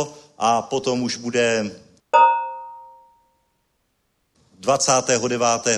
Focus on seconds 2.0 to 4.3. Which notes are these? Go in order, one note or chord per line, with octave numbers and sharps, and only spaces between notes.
C5 A#5 D#6